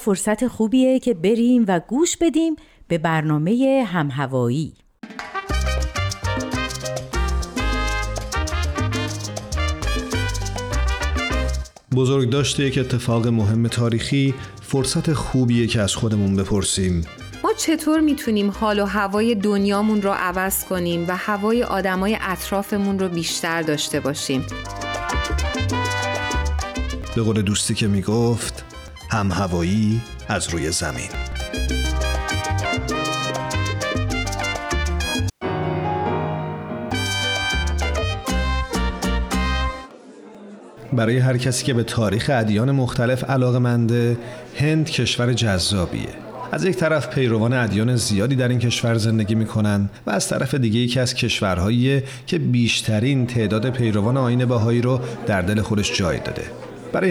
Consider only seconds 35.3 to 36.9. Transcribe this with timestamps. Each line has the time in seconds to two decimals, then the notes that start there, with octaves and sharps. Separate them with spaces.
35.41 G#1 F#2 D#3 F#4 F#5
35.63 F4 F5
35.84 G#4 G#5
36.06 G#1 G#2 D#3 G#3 A#4 A#5
36.70 A#2 G#3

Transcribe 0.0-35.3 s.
فرصت خوبیه که بریم و گوش بدیم به برنامه همهوایی. بزرگ داشته یک اتفاق مهم تاریخی فرصت خوبیه که از خودمون بپرسیم. ما چطور می‌تونیم حال و هوای دنیامون رو عوض کنیم و هوای آدمای اطرافمون رو بیشتر داشته باشیم؟ به قول دوستی که می‌گفت هم هوایی از روی زمین.